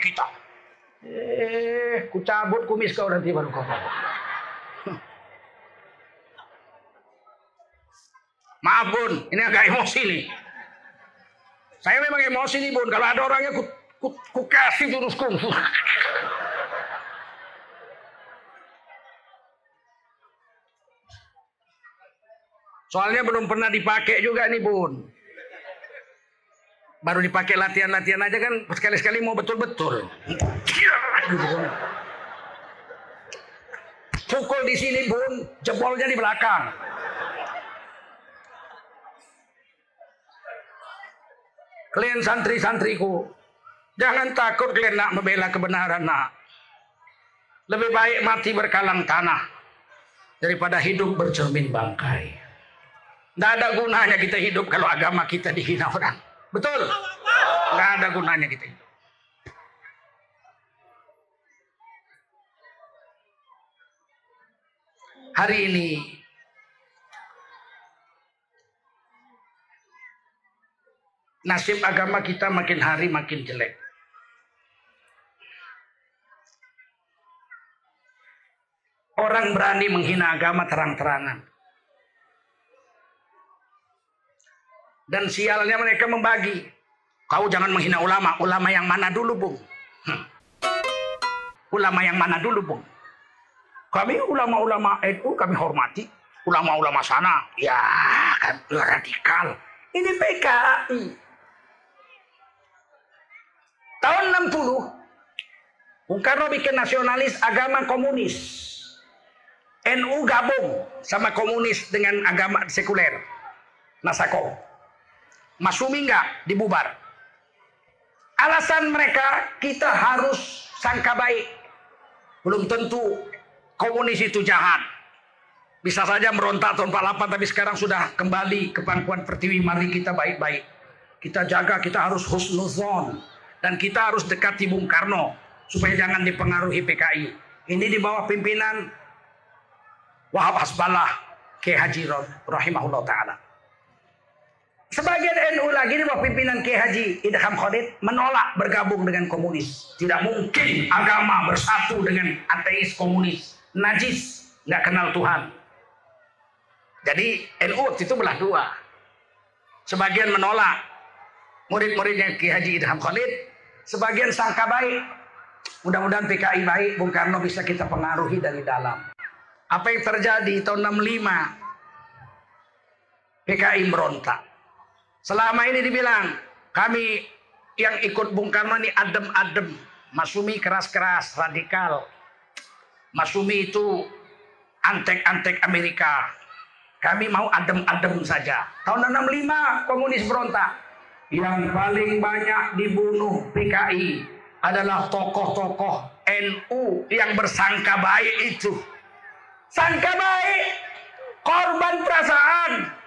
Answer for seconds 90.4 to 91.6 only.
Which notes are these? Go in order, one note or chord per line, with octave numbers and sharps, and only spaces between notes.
F4 F#4 E5 F#5
C5 D#5
B4 F6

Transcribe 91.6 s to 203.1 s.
Ulama yang mana dulu, Bung? Kami ulama-ulama NU kami hormati. Ulama-ulama sana, ya kan radikal. Ini PKI. Tahun 60, Bung Karno bikin nasionalis agama komunis. NU gabung sama komunis dengan agama sekuler. Nasako. Masumi enggak dibubar. Alasan mereka kita harus sangka baik. Belum tentu komunis itu jahat. Bisa saja merontak tahun 48 tapi sekarang sudah kembali ke pangkuan pertiwi. Mari kita baik-baik. Kita jaga, kita harus husnuzon. Dan kita harus dekati Bung Karno. Supaya jangan dipengaruhi PKI. Ini di bawah pimpinan Wahab Hasballah K. Haji Rahimahullah Ta'ala. Sebagian NU lagi di bawah pimpinan Kiai Haji Idham Khalid menolak bergabung dengan komunis. Tidak mungkin agama bersatu dengan ateis komunis. Najis, nggak kenal Tuhan. Jadi NU waktu itu belah dua. Sebagian menolak murid-muridnya Kiai Haji Idham Khalid. Sebagian sangka baik. Mudah-mudahan PKI baik, Bung Karno bisa kita pengaruhi dari dalam. Apa yang terjadi tahun 65? PKI berontak Selama ini dibilang kami yang ikut Bung Karno ini adem-adem. Masumi keras-keras, radikal. Masumi itu antek-antek Amerika. Kami mau adem-adem saja. Tahun 65 komunis berontak. Yang paling banyak dibunuh PKI adalah tokoh-tokoh NU yang bersangka baik itu. Sangka baik, korban perasaan,